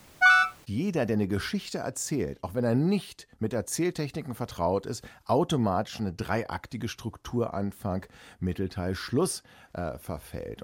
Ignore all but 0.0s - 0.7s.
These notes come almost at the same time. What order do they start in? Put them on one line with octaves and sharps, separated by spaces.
F#5 D6 E6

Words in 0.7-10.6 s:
jeder, der eine Geschichte erzählt, auch wenn er nicht mit Erzähltechniken vertraut ist, automatisch eine dreiaktige Struktur Anfang, Mittelteil, Schluss äh, verfällt.